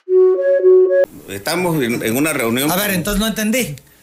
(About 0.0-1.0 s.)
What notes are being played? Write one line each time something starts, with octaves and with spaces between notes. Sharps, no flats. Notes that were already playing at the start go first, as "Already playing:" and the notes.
F#4
C#5
F#4
C#5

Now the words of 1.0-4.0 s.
Estamos en, en una reunión. A ver, entonces no entendí.